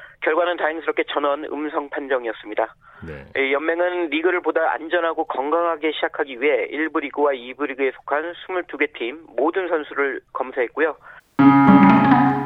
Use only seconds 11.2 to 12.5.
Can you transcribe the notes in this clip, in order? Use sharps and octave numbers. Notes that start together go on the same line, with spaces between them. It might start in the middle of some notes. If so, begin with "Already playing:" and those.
C#3
C#3 G3
G3
A3
C#3
C#4
B3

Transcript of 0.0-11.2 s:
결과는 다행스럽게 전원 음성 판정이었습니다. 네. 연맹은 리그를 보다 안전하고 건강하게 시작하기 위해 1부 리그와 2부 리그에 속한 22개 팀 모든 선수를 검사했고요.